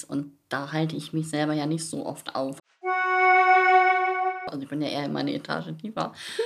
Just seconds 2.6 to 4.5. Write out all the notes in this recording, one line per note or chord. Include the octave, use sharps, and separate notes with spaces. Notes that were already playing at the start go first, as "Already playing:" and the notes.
F#4 F#5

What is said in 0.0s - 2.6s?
Und da halte ich mich selber ja nicht so oft auf.